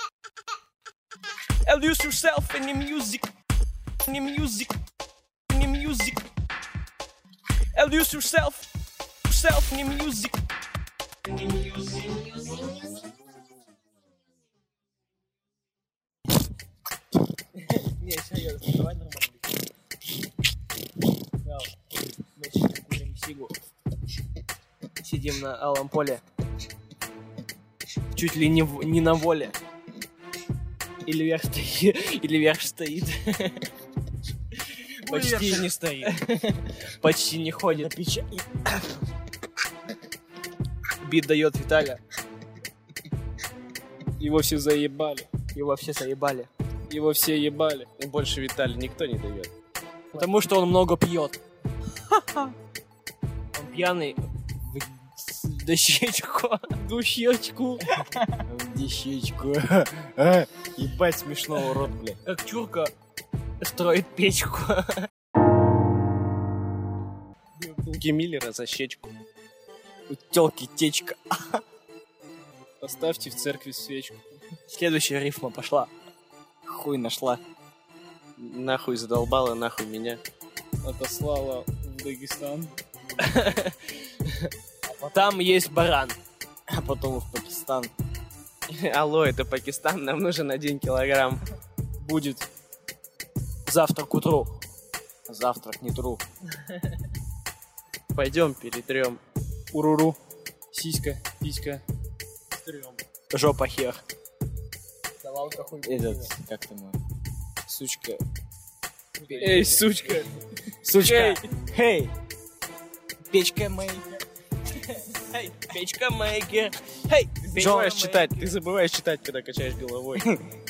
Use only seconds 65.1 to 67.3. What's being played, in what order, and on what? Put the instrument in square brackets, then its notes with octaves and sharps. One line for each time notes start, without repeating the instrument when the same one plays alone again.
[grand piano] G1 A#2 A#3 D#4 G#5 A5